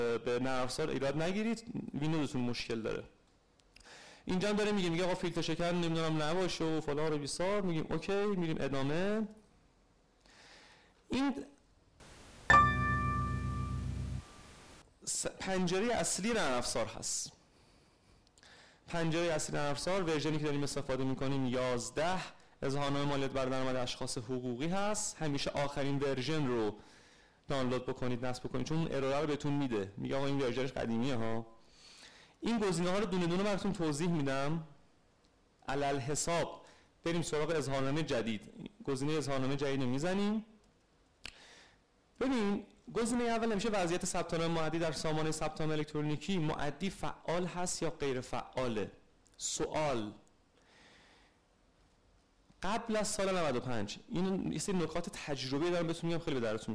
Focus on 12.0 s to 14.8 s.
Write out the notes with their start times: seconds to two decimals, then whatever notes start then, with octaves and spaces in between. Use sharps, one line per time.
12.50 C2 F#2 B2 D6 A6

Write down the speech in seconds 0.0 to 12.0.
به نرم افزار ایراد نگیرید. ویندوزتون مشکل داره. اینجا هم داره میگه میگه آقا فیلتر شکن نمی‌دونم نباشه و فلان و بیسار. میگیم okay میریم ادامه. این